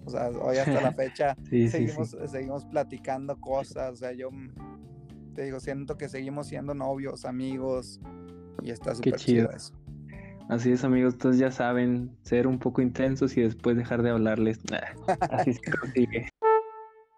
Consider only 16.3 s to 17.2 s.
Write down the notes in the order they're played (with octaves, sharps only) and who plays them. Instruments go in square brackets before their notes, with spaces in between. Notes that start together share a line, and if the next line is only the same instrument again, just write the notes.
[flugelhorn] A4